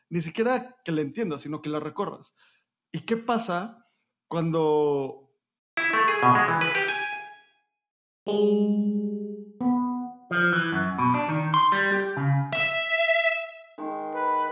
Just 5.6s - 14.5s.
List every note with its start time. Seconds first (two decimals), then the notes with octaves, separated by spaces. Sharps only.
5.77 E4
5.93 A3
6.08 G#4
6.23 B2
6.35 G#3
6.48 E3
6.61 B4
6.75 G4
6.88 G#5
8.27 G3 G#3
9.61 B3
10.31 F3
10.53 E3
10.72 F#2
10.98 B2
11.14 D4
11.29 D#3
11.54 C6
11.72 G3
11.92 G4
12.17 C#3
12.53 E5
13.78 D#3 G#3
14.15 B4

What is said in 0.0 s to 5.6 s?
Ni siquiera que la entiendas, sino que la recorras. ¿Y qué pasa cuando